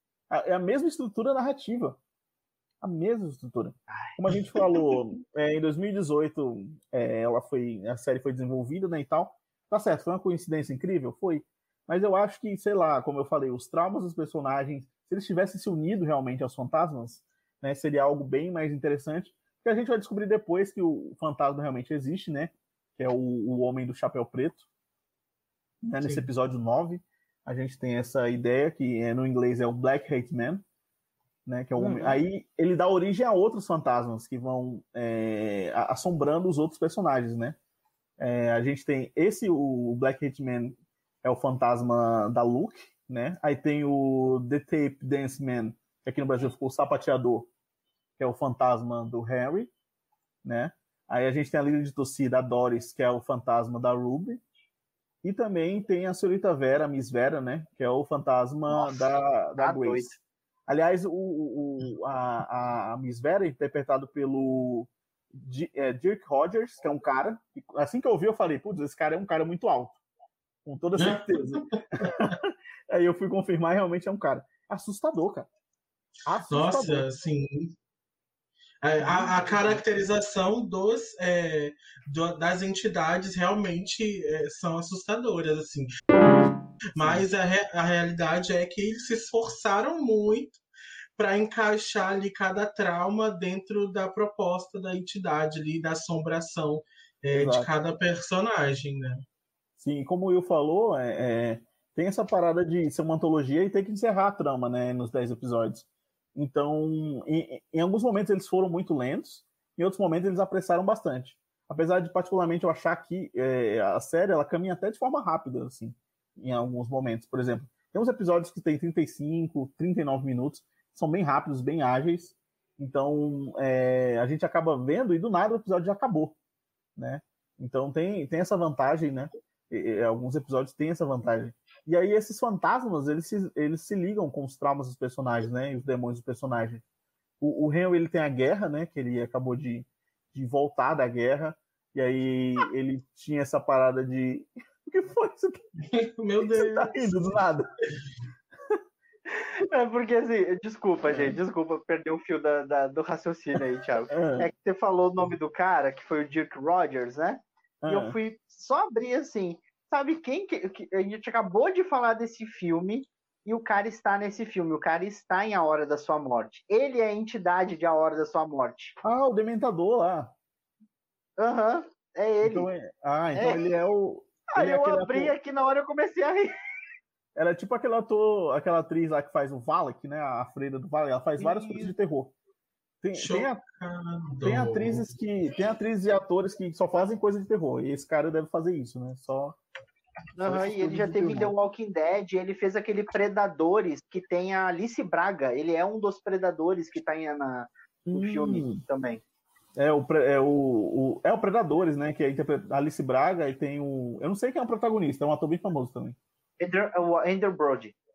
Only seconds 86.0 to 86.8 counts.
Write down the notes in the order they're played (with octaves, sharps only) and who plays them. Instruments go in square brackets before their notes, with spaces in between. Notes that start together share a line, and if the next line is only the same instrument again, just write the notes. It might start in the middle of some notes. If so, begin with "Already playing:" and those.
[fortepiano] D4
G3
F3
G#3
C#3